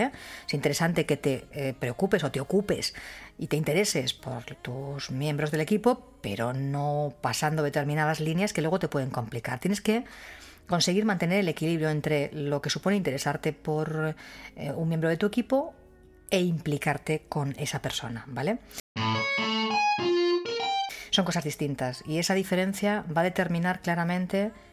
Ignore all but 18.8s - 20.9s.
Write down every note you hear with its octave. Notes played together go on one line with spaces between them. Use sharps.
A2
C#5
A3
G#5
F4
A#4
G5